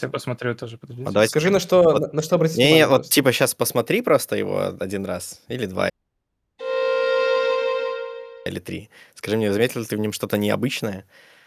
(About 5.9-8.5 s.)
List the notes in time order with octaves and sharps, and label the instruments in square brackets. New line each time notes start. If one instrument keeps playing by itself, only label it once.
[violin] A#4 C5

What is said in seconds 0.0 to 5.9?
что. я посмотрю тоже. А давайте- Скажи, на что, Вот. на, на что обратить Не, внимание. вот просто. типа сейчас посмотри просто его один раз, или два,